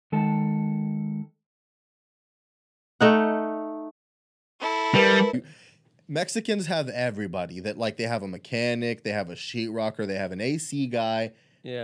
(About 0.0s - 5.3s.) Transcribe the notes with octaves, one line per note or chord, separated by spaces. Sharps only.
D#3 G#3 A4 A5
A3 D#4 F#5
E4 A4
G3 A#4 B4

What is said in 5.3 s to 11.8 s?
You, Mexicans have everybody that like they have a mechanic, they have a sheetrocker, they have an AC guy, Yeah.